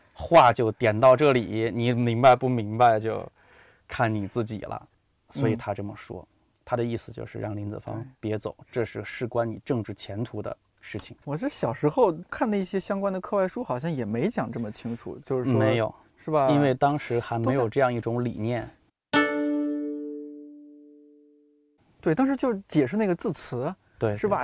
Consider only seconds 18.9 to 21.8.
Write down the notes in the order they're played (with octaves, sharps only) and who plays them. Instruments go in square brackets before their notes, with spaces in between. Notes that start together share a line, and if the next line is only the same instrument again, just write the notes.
[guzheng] D4 A4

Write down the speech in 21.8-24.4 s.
对，当时就是解释那个字词，对，是吧？